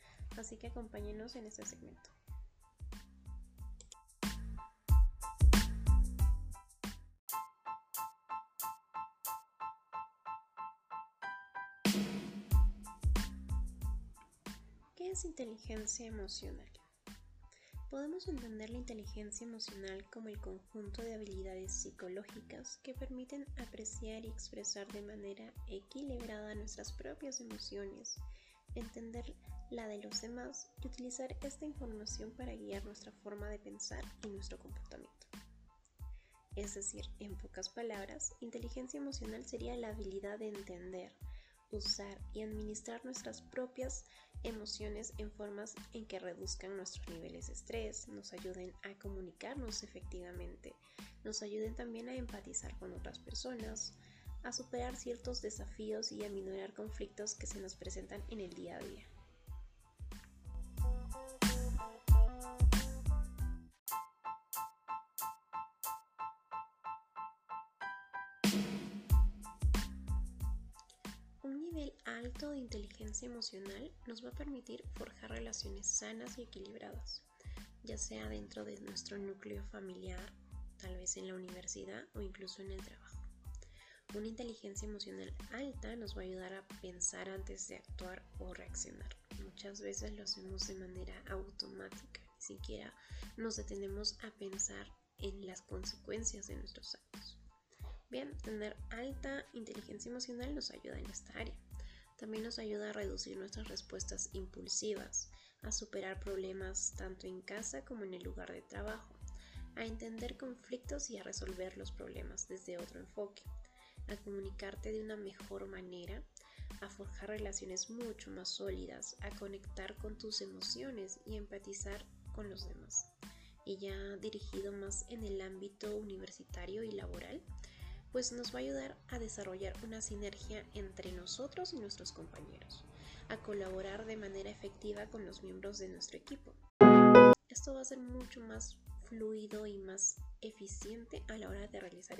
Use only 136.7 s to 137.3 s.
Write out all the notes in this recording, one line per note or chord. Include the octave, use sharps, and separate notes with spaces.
B2 G#3 B3 G#4
B4